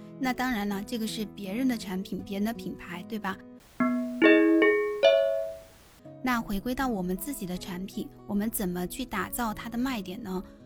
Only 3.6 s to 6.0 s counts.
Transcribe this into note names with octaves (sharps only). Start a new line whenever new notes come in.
B3
E4 G#4 D#5
G#4
C#5 E5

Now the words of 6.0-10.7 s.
那回归到我们自己的产品，我们怎么去打造它的卖点呢？